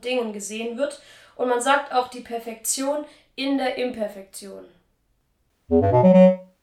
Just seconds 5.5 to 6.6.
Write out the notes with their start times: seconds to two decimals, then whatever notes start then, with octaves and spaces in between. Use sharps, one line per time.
5.71 E2
5.81 G2
5.92 B2
6.03 F#3
6.13 F#3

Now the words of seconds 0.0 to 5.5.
Dingen gesehen wird und man sagt auch die Perfektion in der Imperfektion.